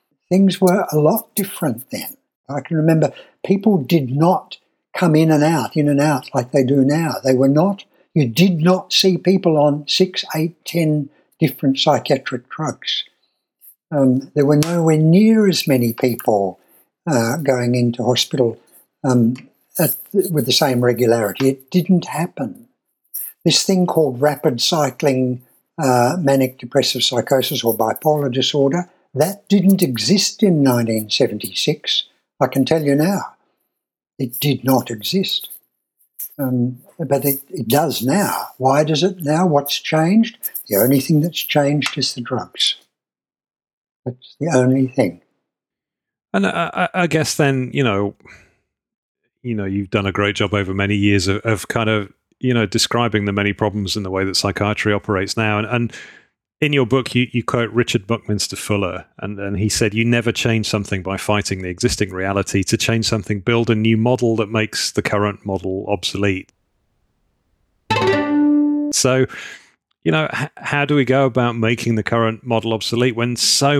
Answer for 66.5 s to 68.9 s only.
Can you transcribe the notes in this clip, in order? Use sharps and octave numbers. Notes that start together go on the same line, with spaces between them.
A4
C5
F#4
G4
D4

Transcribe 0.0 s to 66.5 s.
Things were a lot different then. I can remember people did not come in and out, in and out like they do now. They were not, you did not see people on six, eight, ten different psychiatric drugs. Um, there were nowhere near as many people uh, going into hospital um, at, with the same regularity. It didn't happen. This thing called rapid cycling uh, manic depressive psychosis or bipolar disorder, that didn't exist in 1976. I can tell you now. It did not exist. Um, but it, it does now. Why does it now? What's changed? The only thing that's changed is the drugs. That's the only thing. And I, I, guess then, you know, you know, you've done a great job over many years of, of kind of, you know, describing the many problems in the way that psychiatry operates now. And, and in your book, you, you quote Richard Buckminster Fuller, and, and he said, You never change something by fighting the existing reality. To change something, build a new model that makes the current model obsolete.